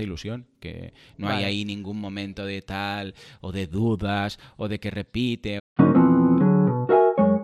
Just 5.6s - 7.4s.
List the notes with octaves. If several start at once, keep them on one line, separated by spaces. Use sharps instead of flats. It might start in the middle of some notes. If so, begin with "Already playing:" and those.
G#2 D3 F#3 A#3 C#4 D#4
F2 B2 E3 F3 B3 C4
D3 F#3 G#4
B2
F#4 A#4 E5 F5 G#5
F#2 G#3 C#5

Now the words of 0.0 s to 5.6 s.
ilusión. Que no hay ahí ningún momento de tal, o de dudas, o de que repite,